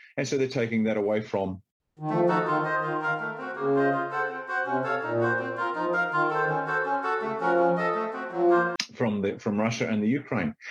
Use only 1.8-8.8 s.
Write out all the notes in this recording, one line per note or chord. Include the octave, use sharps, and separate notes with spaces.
D#3
F3 A3
D#4 F#4 A4
D#3 F4
C5 D#5
D#3 F4
A#4 F5
A3
C4 F#4
C#3 A#3
F4 C5 D#5
F4
A4 C5 F#5
C4
F#4 C5 F#5
C3 C#4
A4 C#5 F5
A#2 D#4
F#4 C5
C4
F4 A#4
F3 D#4
A#4 F5
D#3 F4
A4 C5
C#4
F#4 A4 C5
C#4
F#4 A4
C#3 A3
F3 C#4 F#4 A#4
C#4
A4 D#5
A3
C4 F#4
F3 F#3
A#3 F4 C5